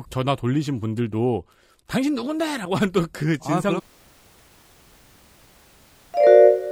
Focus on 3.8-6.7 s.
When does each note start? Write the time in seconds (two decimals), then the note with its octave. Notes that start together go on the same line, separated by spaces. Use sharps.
6.14 F5
6.17 D5
6.20 C5
6.23 A#4
6.27 F#4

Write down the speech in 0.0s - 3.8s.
전화 돌리신 분들도 당신 누군데? 라고 한또그 진상도